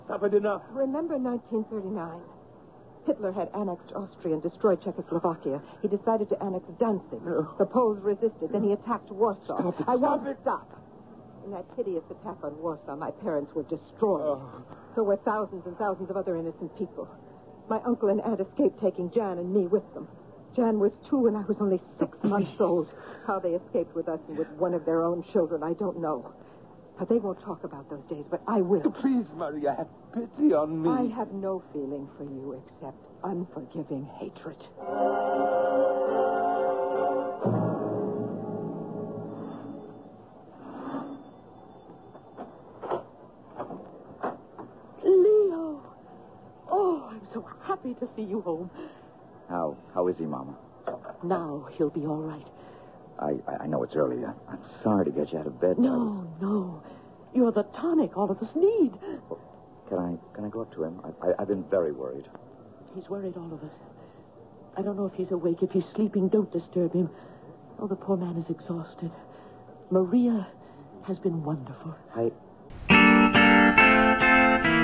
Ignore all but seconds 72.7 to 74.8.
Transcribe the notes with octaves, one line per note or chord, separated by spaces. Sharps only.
G3 A#3 D4 A4
G3 A#3 D4 A4
A3 C4 F4 A4
A3 C4 F4 A4
E3 A#3 E4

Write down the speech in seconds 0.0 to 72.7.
suffered enough. Remember 1939? Hitler had annexed Austria and destroyed Czechoslovakia. He decided to annex Danzig. No. The Poles resisted. Then he attacked Warsaw. Stop it, I stop won't it. stop. In that hideous attack on Warsaw, my parents were destroyed. Oh. So were thousands and thousands of other innocent people. My uncle and aunt escaped taking Jan and me with them. Jan was two and I was only six months old. How they escaped with us and with one of their own children, I don't know. Now, they won't talk about those days, but I will. Oh, please, Maria, have pity on me. I have no feeling for you except unforgiving hatred. Happy to see you home. How how is he, Mama? Now he'll be all right. I, I, I know it's early. I, I'm sorry to get you out of bed. No, no. You're the tonic all of us need. Can I can I go up to him? I, I, I've been very worried. He's worried all of us. I don't know if he's awake. If he's sleeping, don't disturb him. Oh, the poor man is exhausted. Maria has been wonderful. I